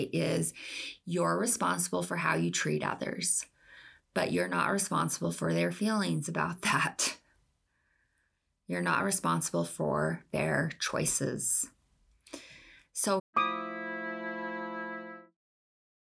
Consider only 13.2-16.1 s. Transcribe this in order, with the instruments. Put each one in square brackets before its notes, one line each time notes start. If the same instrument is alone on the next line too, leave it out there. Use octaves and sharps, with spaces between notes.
[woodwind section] F3 A3 E4 [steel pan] D6 D#6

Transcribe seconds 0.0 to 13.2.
is you're responsible for how you treat others, but you're not responsible for their feelings about that. You're not responsible for their choices. So,